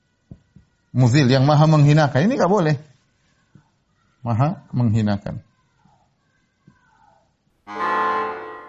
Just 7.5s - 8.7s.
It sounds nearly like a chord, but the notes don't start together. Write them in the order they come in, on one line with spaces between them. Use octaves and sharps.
G#2 D3 F3 B2 F2